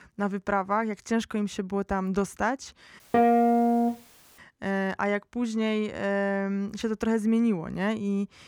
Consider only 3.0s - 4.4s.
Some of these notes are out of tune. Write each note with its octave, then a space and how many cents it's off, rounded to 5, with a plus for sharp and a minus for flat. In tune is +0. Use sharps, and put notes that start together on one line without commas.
A#3 +20